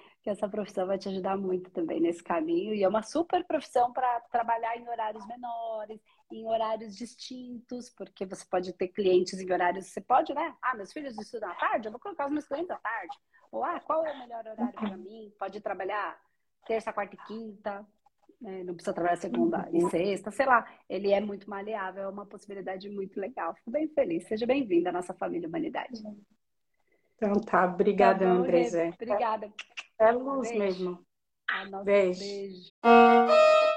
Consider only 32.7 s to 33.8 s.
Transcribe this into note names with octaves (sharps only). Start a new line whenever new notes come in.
A#3 F#5
D#5 E5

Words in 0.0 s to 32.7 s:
que essa profissão vai te ajudar muito também nesse caminho. E é uma super profissão para trabalhar em horários menores, em horários distintos, porque você pode ter clientes em horários. Você pode, né? Ah, meus filhos estudam à tarde, eu vou colocar os meus clientes à tarde. Ou, ah, qual é o melhor horário para mim? Pode trabalhar terça, quarta e quinta, né? não precisa trabalhar segunda e sexta, sei lá. Ele é muito maleável, é uma possibilidade muito legal. Fico bem feliz. Seja bem-vinda à nossa família Humanidade. Então tá, obrigada, tá André. Obrigada. É luz beijo. mesmo. beijo. beijo.